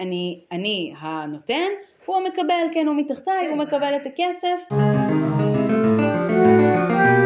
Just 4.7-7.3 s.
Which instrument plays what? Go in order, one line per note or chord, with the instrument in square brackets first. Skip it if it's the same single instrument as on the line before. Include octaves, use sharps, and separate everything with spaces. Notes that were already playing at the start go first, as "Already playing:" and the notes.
Already playing: [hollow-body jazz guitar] C#2 [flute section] G#4
[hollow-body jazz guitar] G#3
C3
[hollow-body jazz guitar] D#3 [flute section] D#4
[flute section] E4
[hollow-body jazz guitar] C#2 [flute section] D#4
[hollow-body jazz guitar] G#3
[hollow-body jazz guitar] C3 [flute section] E4
[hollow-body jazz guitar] A3 [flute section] F4
[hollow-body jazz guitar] A2
[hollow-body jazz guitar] D4 [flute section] G4
[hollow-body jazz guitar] F3
[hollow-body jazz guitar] A3 [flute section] F#4
[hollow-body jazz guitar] A2
D4
F3
[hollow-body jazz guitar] A#3 [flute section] G4
[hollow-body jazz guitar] B2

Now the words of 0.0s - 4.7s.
אני, אני הנותן, הוא המקבל, כן, הוא מתחתיי, הוא מקבל את הכסף,